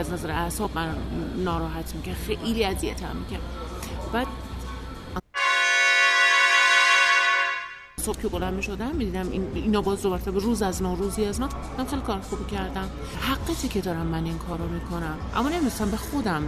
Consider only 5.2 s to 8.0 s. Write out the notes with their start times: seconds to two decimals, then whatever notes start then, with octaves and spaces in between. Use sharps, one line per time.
5.36 F4 G4 B4 C#5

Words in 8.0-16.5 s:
صبح که بلند می شدم می دیدم این اینا باز دو روز از نوروزی از ما من خیلی کار خوبی کردم. حقیقتی که دارم من این کارو می‌کنم اما نمیستم به خودم